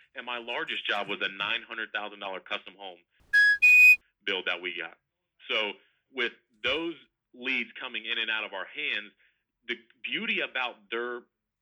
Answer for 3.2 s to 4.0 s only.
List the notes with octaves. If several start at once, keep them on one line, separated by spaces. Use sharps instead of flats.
G#6
D#7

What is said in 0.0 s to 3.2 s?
And my largest job was a $900,000 custom home